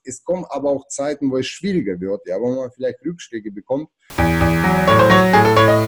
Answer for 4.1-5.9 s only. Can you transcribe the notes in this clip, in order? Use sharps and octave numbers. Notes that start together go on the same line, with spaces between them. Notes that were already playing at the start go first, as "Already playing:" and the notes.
E2
E2
F#3
A2 C#5
C5
F#3 C#5
A2 G#4
A4
A2 C#5
D#5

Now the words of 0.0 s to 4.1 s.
Es kommen aber auch Zeiten, wo es schwieriger wird, ja, wo man vielleicht Rückschläge bekommt.